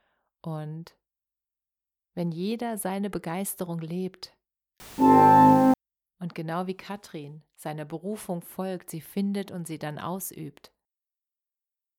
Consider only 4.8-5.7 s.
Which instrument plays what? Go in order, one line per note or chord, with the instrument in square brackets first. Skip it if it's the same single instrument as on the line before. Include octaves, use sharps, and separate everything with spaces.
[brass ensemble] G#1 A5 [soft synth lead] C4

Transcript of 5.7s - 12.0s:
und genau wie Katrin seiner Berufung folgt, sie findet und sie dann ausübt,